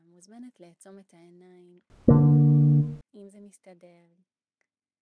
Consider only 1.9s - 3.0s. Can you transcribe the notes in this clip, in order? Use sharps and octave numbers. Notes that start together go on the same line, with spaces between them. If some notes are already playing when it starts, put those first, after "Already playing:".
D3 A#3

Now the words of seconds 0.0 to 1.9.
מוזמנת לעצום את העיניים,